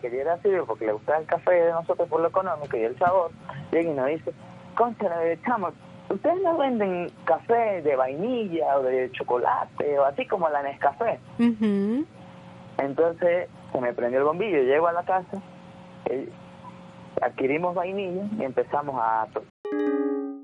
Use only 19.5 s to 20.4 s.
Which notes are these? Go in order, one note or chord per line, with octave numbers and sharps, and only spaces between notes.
G#4
D4
G#4
C#4